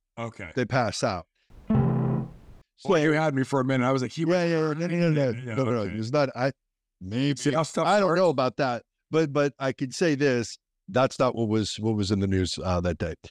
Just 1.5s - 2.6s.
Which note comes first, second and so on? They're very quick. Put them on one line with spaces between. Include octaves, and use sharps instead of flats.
A3 C3 D#3 E3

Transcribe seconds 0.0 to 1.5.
okay they pass out.